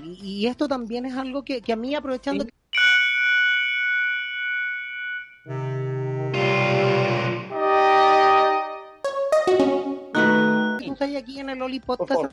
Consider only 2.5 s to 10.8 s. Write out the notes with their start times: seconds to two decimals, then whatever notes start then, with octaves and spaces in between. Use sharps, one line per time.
2.73 F#6 C#7 D7 F#7
5.47 C3 D#3
6.34 B1 G3 F4
7.51 D#4 G4 D5 D#5
9.04 C#5
9.32 D#5
9.47 F#4
9.60 C#4
10.15 D#3 A3 D#4 F#4 B4 F#6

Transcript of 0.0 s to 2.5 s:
Y, y esto también es algo que, que a mí, aprovechando Sí.